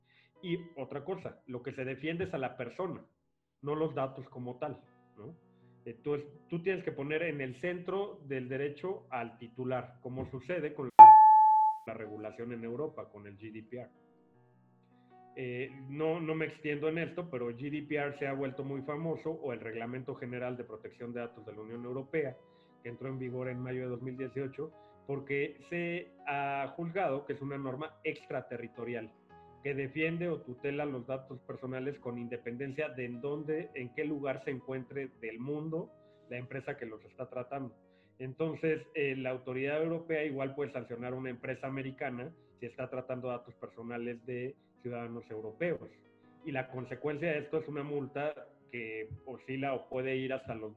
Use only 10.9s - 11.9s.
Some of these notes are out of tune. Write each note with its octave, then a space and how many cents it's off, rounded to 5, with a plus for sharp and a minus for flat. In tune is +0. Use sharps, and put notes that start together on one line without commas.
A5 -25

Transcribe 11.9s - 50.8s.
la regulación en Europa, con el GDPR. Eh, no, no me extiendo en esto, pero GDPR se ha vuelto muy famoso, o el Reglamento General de Protección de Datos de la Unión Europea, que entró en vigor en mayo de 2018, porque se ha juzgado que es una norma extraterritorial que defiende o tutela los datos personales con independencia de en dónde, en qué lugar se encuentre del mundo la empresa que los está tratando. Entonces, eh, la autoridad europea igual puede sancionar a una empresa americana si está tratando datos personales de ciudadanos europeos. Y la consecuencia de esto es una multa que oscila o puede ir hasta los